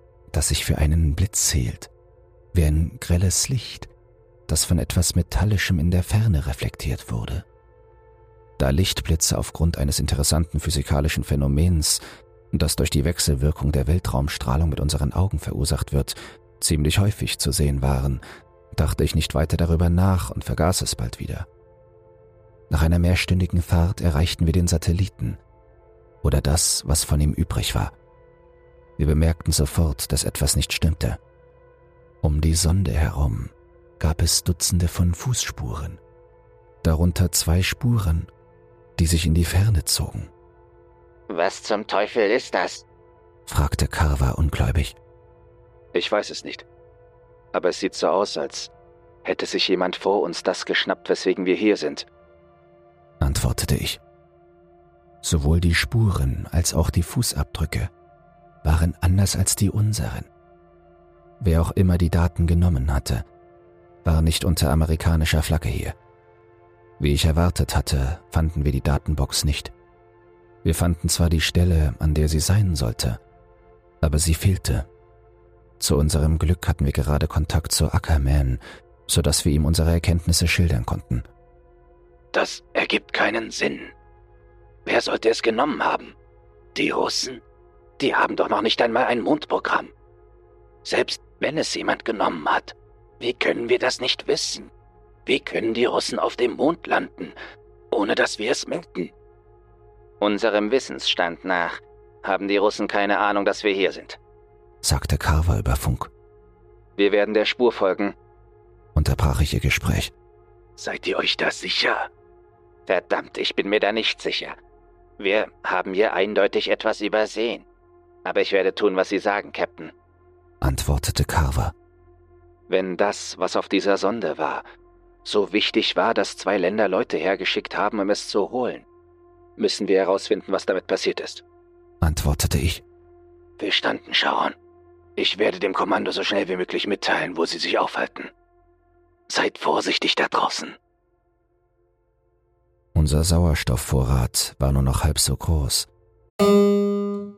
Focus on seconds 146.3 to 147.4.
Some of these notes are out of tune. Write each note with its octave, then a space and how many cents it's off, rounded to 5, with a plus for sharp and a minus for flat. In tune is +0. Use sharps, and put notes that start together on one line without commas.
G#3 -45